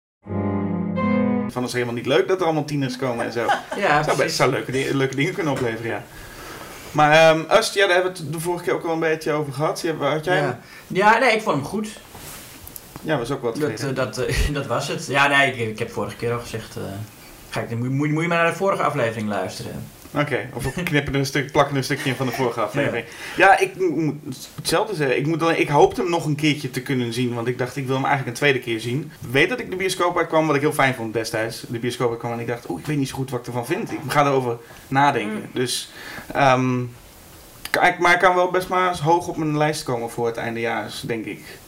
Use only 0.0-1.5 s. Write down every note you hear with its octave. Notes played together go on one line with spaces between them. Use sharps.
G2 F3 G#3
B2 G#3 B3 C5